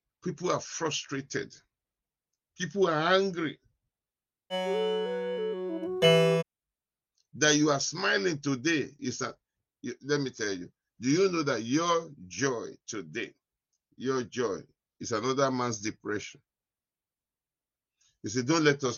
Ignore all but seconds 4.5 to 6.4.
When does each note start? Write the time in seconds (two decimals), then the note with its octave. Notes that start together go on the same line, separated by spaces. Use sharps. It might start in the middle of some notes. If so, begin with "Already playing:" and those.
Already playing: F#3
4.65 G4
4.74 A4
5.06 B4
5.38 A4
5.53 F#4
5.69 E4
5.81 E4
5.86 F#4
6.01 E3 G4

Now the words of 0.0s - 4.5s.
People are frustrated. People are angry.